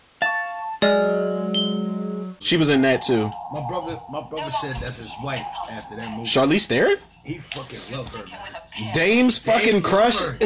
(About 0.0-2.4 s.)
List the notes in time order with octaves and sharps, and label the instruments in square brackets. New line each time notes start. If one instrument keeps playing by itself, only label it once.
[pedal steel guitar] F5 C#6 [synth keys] A5
[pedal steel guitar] F#3 F6 [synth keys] G#3 [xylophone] D5
[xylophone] G7